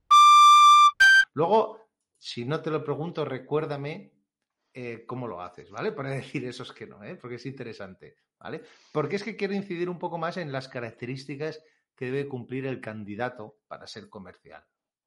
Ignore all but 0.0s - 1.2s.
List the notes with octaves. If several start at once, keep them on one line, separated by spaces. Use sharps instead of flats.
D6
G6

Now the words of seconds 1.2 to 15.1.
Luego, si no te lo pregunto, recuérdame eh, cómo lo haces, ¿vale? Para decir esos que no, ¿eh? Porque es interesante, ¿vale? Porque es que quiero incidir un poco más en las características que debe cumplir el candidato para ser comercial,